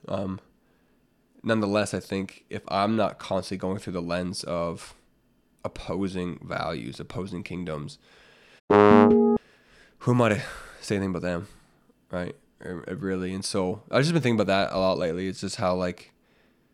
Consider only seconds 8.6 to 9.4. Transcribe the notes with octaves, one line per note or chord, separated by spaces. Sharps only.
G#2 G#4
A#3
G#4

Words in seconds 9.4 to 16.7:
who am I to say anything about them, right? Really, and so I've just been thinking about that a lot lately. It's just how like